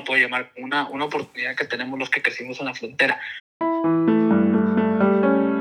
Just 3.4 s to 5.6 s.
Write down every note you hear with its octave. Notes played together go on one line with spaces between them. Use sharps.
E4
E3
A3
G2
A3
A3
G3
C#4